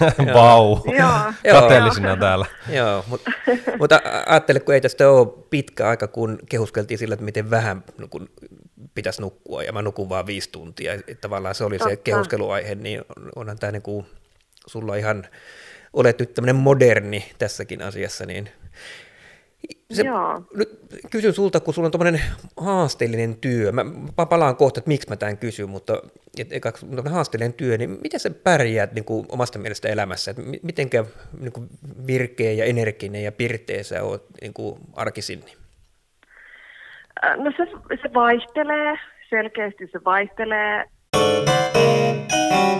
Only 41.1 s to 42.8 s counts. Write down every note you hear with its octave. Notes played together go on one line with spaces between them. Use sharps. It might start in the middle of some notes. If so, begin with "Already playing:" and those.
G#2 D4 A4 C#6
E4 C5 D5 F#5
A#2 C#3 G#3 A#3
D#4 F#5 G#5
F#3 G3 C#4